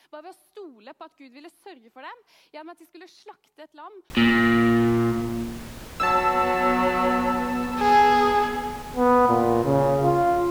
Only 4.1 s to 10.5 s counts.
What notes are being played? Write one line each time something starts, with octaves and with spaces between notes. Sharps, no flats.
A#2
F#3 B3 A5 E6
G#4
B3
A#2
C#3
F4